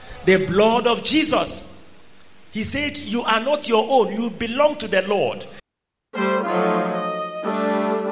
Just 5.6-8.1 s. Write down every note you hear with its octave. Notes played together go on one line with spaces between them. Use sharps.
G3 A3 C5
F3 F#3 A3 D#4 F4
D#5
G3 A3 D4